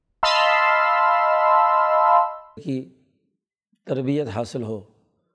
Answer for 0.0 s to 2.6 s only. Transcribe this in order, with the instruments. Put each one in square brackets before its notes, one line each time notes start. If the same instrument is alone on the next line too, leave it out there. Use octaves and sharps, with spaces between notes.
[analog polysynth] D#5 F5 A5 B5 C6 E6